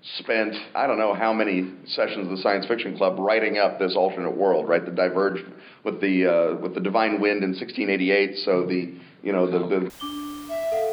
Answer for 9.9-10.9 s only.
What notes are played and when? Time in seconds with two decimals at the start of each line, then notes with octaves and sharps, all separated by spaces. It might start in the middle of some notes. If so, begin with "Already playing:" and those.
10.00 D4 D6 G7
10.48 E5
10.72 A4 F5 F#5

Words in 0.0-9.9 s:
spent I don't know how many sessions of the science fiction club writing up this alternate world, right? The diverged with the uh, with the divine wind in 1688, so the you know the, the